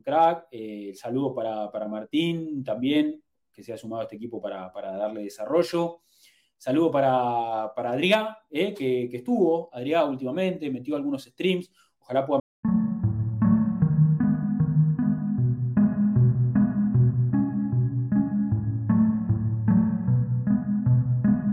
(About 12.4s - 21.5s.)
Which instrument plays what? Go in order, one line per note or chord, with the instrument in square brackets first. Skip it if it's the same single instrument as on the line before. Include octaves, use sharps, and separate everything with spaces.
[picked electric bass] F#3 A3
A2
F#3 A3
D#3
G#3 B3
D#3
G#3 B3
B2
G#3 B3
B2
G#3 B3
B2
G#3 C#4
B2
G#3 C#4
A2
F#3 A3
A2
F#3 A3
B2
G#3 B3
B2
G#3 B3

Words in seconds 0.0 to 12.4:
crack. Eh, el saludo para, Martín también, que se ha sumado a este equipo para, darle desarrollo. Saludo para, para Adrián, eh, que, estuvo, Adrián últimamente, metió algunos streams. Ojalá pueda